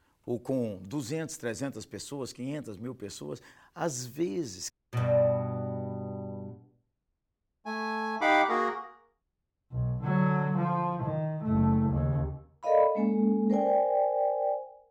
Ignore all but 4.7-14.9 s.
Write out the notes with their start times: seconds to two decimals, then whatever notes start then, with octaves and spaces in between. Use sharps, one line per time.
4.93 G2 B2
7.66 A3 G#5
8.21 D#4 G4 F5 F#5 B5 D6
8.49 A#3 F#4 G#4 A#4
9.71 B1
10.03 D3 F#3
10.57 F3
11.03 D#3
11.44 F#1 A3
11.89 D#2 C#3
12.63 A4 A#4 D5 D#5 F5 B5
12.95 G#3 A#3 C#4 A4 G#5
13.50 A#4 C5 D5 G5 G#5